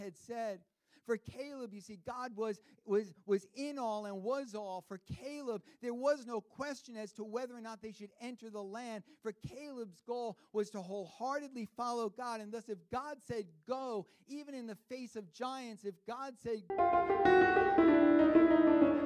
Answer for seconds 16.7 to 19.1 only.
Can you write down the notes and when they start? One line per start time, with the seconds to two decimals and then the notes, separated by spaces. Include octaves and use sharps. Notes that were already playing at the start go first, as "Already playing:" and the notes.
Already playing: G4
16.78 F4
16.93 F4
17.10 G4
17.25 F#4
17.41 F#4
17.56 G4
17.78 E4
17.88 D4
18.19 D#4
18.35 E4
18.51 D#4
18.67 D4
18.82 C#4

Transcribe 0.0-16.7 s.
had said. For Caleb, you see, God was, was, was in all and was all. For Caleb, there was no question as to whether or not they should enter the land. For Caleb's goal was to wholeheartedly follow God. And thus, if God said go, even in the face of giants, if God said